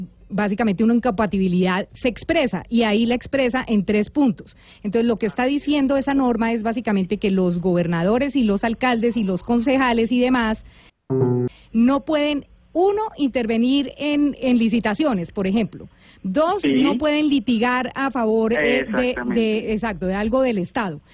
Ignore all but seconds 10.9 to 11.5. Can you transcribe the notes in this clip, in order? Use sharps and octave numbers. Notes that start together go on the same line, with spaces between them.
C3
B2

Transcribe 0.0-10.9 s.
básicamente una incompatibilidad se expresa y ahí la expresa en tres puntos. Entonces lo que está diciendo esa norma es básicamente que los gobernadores y los alcaldes y los concejales y demás